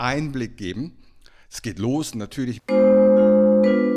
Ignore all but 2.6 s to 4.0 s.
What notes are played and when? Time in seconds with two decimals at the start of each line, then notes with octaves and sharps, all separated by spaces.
2.69 G#3 B3 D4 F4 C5
3.17 G#3 D4 F4
3.63 B3 D4 F4 B4